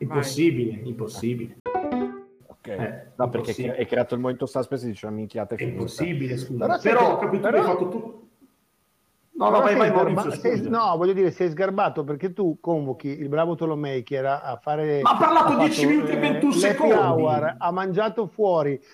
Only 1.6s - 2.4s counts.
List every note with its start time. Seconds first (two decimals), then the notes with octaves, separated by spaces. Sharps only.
1.66 B4
1.74 F#4
1.83 D4
1.92 B3
2.00 G4